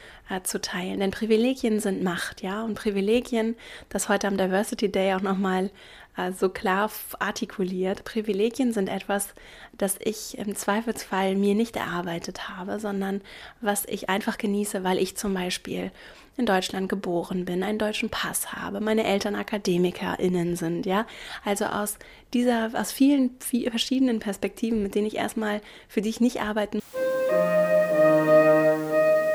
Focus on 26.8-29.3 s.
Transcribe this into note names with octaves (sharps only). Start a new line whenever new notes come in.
C5
F3 D#5
D#3 D#5
D#5
D#5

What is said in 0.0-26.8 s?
äh, zu teilen. Denn Privilegien sind Macht, ja. Und Privilegien, das heute am Diversity Day auch nochmal äh, so klar artikuliert, Privilegien sind etwas, das ich im Zweifelsfall mir nicht erarbeitet habe, sondern was ich einfach genieße, weil ich zum Beispiel in Deutschland geboren bin, einen deutschen Pass habe, meine Eltern AkademikerInnen sind, ja. Also aus dieser, aus vielen, vielen verschiedenen Perspektiven, mit denen ich erstmal, für die ich nicht arbeiten